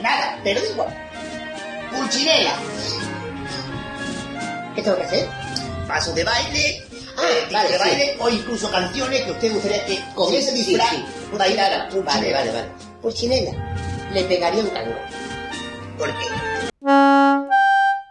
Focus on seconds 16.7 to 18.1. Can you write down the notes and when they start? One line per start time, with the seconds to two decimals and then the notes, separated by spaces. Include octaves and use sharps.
16.84 C#4
17.51 G5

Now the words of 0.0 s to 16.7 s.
Nada, pero da igual. Pulchinela, ¿Qué tengo que hacer? pasos de baile, Ah, vale, de sí. baile o incluso canciones que usted gustaría que con Sí, ese disfraz sí. bailara Vale, Pulchinela. vale, vale. Pulchinela, le pegaría un tango. ¿Por qué?